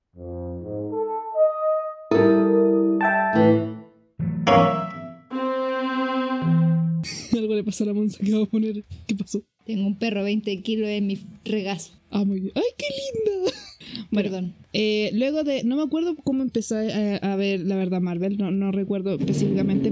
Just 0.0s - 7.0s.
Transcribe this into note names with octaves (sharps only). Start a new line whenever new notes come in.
F2
G#2
A4
D#5
G3 E4 A4 A#4 D#6
E5 G5 A5
A2 E3
E3 F#3 A3
A#3 C#4 E5
C4
E3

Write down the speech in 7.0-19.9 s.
algo le pasó a la Monza que va a poner. ¿Qué pasó? Tengo un perro 20 kilos en mi regazo. Ah, muy bien. ¡Ay, qué linda! Bueno, Perdón. eh, luego de. No me acuerdo cómo empecé a, a ver la verdad Marvel, no, no recuerdo específicamente,